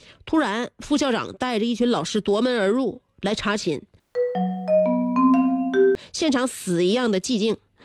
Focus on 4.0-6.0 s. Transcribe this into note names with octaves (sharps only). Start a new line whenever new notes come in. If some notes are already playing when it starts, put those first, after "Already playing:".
B4
F#3
D#5
B3
C4
F5
G4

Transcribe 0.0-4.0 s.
突然，副校长带着一群老师夺门而入来查寝，